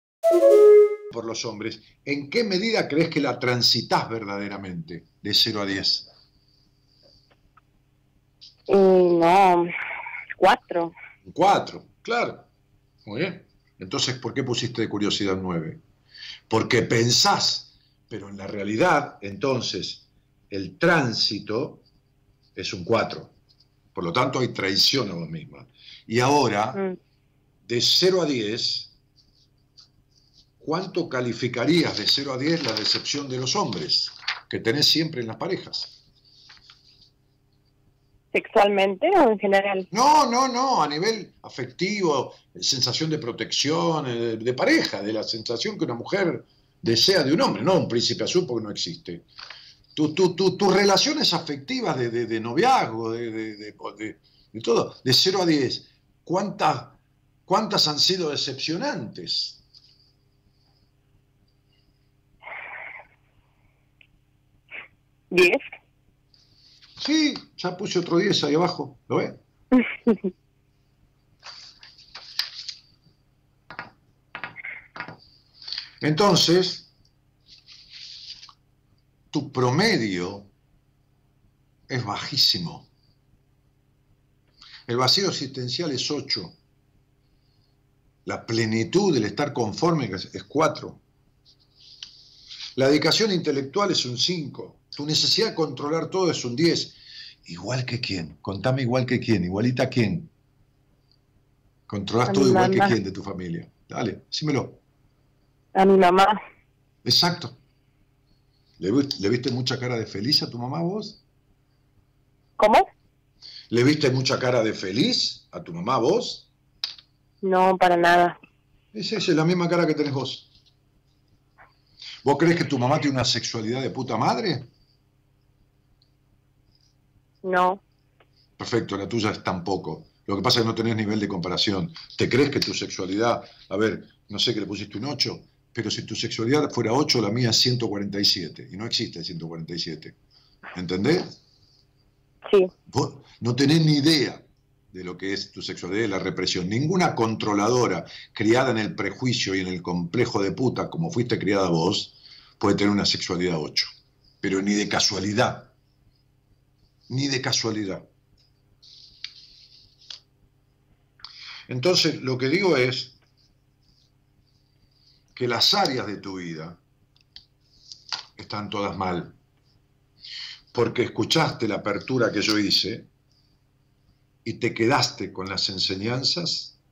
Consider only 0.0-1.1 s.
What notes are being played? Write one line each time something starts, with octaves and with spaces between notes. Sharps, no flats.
E5
F4
C#5
G#4